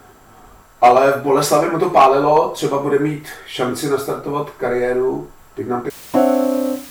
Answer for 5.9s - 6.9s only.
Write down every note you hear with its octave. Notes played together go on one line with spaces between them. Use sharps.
C4 D4 C#5 E5 F#5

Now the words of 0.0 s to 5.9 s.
Ale v Boleslavi mu to pálilo, třeba bude mít šanci nastartovat kariéru. Teď nám ty